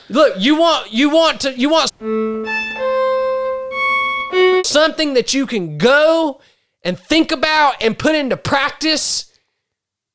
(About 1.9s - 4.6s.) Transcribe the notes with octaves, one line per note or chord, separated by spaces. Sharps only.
A3
A5
C5
C#6
F#4